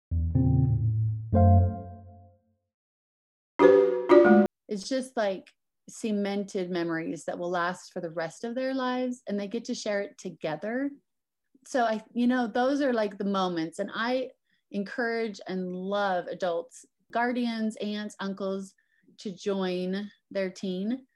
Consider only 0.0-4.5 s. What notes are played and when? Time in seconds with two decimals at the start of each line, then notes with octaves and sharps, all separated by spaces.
0.12 E2
0.35 E2 A#2 C#3 C4
0.69 A2
1.33 F#2 A3 C5 F5
3.59 D4 F#4 G4 B4 C5
4.09 D4 F4 F#4 D5
4.25 G#3 A3